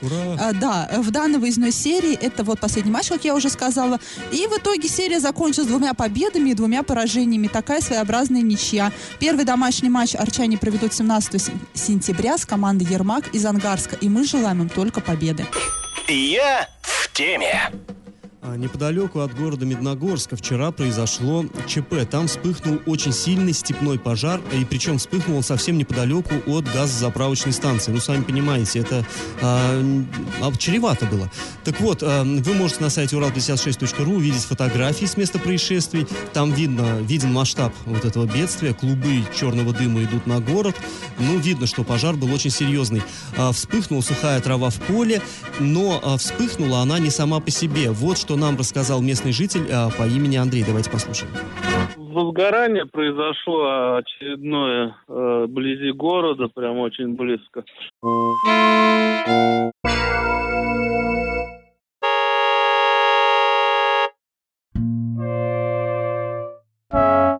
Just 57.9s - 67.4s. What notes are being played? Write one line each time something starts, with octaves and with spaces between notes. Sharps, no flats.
A#2 C6
A3 E4 F4
A#2 F5 F#5
A#1 A#3 B4 F5 C#7 E7
G#4 A#4 C#5
A#2
F4 C5 D5
F#2 C#3 B3 C#4 E5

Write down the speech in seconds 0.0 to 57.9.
Ура! Э, да, в данной выездной серии это вот последний матч, как я уже сказала. И в итоге серия закончилась двумя победами и двумя поражениями. Такая своеобразная ничья. Первый домашний матч арчане проведут 17 сен- сентября с командой Ермак из Ангарска. И мы желаем им только победы. Я в теме. А, Неподалеку от города Медногорска вчера произошло ЧП. Там вспыхнул очень сильный степной пожар, и причем вспыхнул он совсем неподалеку от газозаправочной станции. Ну, сами понимаете, это а, чревато было. Так вот, вы можете на сайте урал56.ру увидеть фотографии с места происшествий. Там видно, виден масштаб вот этого бедствия. Клубы черного дыма идут на город. Ну, видно, что пожар был очень серьезный. Вспыхнула сухая трава в поле, но вспыхнула она не сама по себе. Вот что нам рассказал местный житель а, по имени Андрей. Давайте послушаем. Возгорание произошло очередное э, вблизи города, прям очень близко.